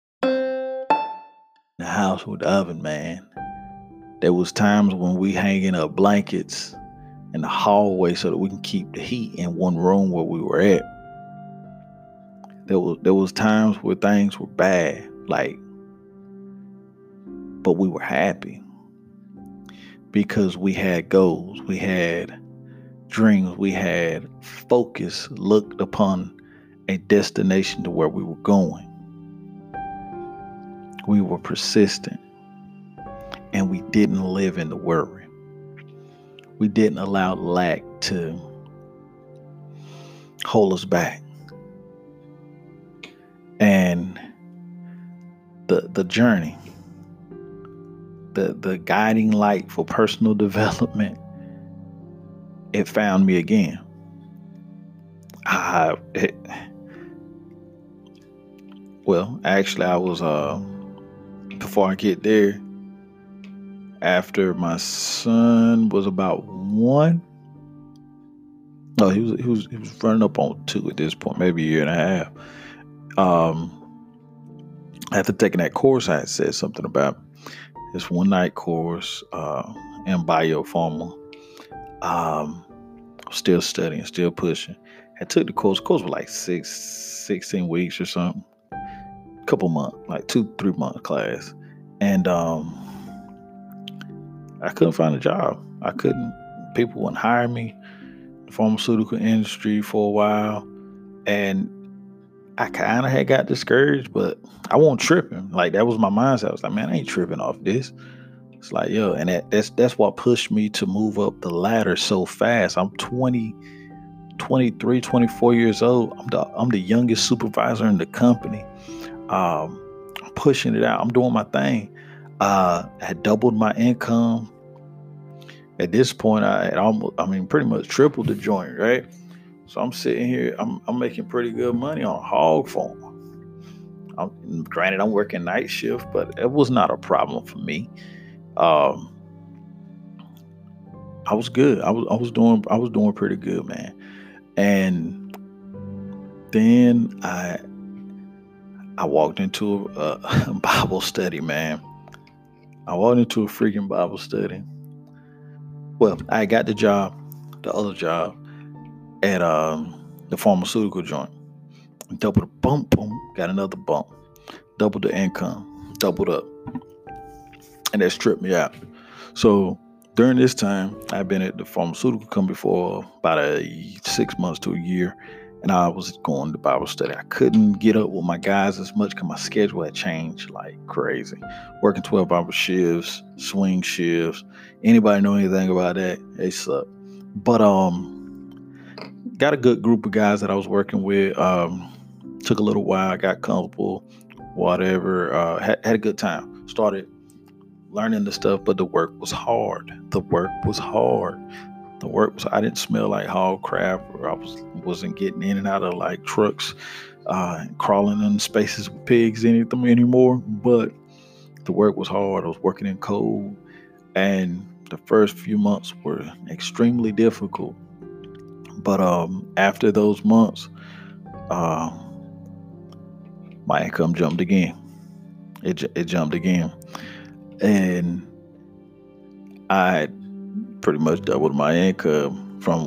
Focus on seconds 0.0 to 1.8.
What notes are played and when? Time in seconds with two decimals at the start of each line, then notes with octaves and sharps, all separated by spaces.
0.23 C4
0.90 A5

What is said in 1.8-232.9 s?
the house with the oven, man. There was times when we hanging up blankets in the hallway so that we can keep the heat in one room where we were at. There was there was times where things were bad, like, but we were happy because we had goals, we had dreams, we had focus, looked upon a destination to where we were going. We were persistent and we didn't live in the worry. We didn't allow lack to hold us back. And the the journey, the the guiding light for personal development, it found me again. I it, well, actually, I was uh before I get there. After my son was about one, no, he was he was he was running up on two at this point, maybe a year and a half. Um, after taking that course, I had said something about this one night course uh, in biopharma. Um, still studying, still pushing. I took the course. The course was like six, 16 weeks or something. Couple months, like two, three month class. And um, I couldn't find a job. I couldn't, people wouldn't hire me. The pharmaceutical industry for a while. And I kind of had got discouraged, but I wasn't tripping. Like that was my mindset. I was like, man, I ain't tripping off this. It's like, yo, and that, that's that's what pushed me to move up the ladder so fast. I'm 20, 23, 24 years old. I'm the I'm the youngest supervisor in the company. Um, I'm pushing it out. I'm doing my thing. Uh, had doubled my income. At this point, I had almost, I mean, pretty much tripled the joint, right? So I'm sitting here. I'm I'm making pretty good money on hog farm. I'm, granted, I'm working night shift, but it was not a problem for me um, I was good. I was I was doing I was doing pretty good, man. And then I I walked into a, a Bible study, man. I walked into a freaking Bible study. Well, I got the job, the other job, at um, the pharmaceutical joint. Doubled the bump, boom, got another bump. Doubled the income, doubled up and that stripped me out. So during this time, I've been at the pharmaceutical company for about a six months to a year, and I was going to Bible study. I couldn't get up with my guys as much because my schedule had changed like crazy. Working 12 hour shifts, swing shifts. Anybody know anything about that? They suck. But um got a good group of guys that I was working with. Um took a little while, I got comfortable, whatever. Uh had, had a good time. Started learning the stuff, but the work was hard. The work was hard. The work was I didn't smell like hog crap or I was wasn't getting in and out of like trucks, uh, crawling in spaces with pigs anything anymore. But the work was hard. I was working in cold and the first few months were extremely difficult. But um, after those months, uh, my income jumped again. It, it jumped again and I pretty much doubled my income from